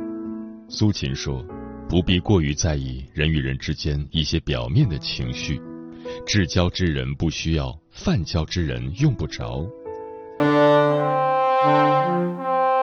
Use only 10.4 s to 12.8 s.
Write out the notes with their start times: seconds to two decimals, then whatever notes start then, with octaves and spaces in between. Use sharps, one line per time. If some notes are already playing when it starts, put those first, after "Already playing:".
Already playing: D3 D4
10.90 C4
11.64 D3
12.01 F3
12.39 C4